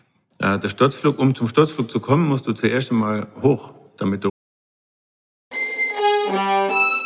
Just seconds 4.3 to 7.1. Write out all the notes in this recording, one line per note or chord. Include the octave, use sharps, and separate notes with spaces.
C7
G#4
G3
E6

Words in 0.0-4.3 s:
Äh, der Sturzflug, um zum Sturzflug zu kommen, musst du zuerst einmal hoch, damit du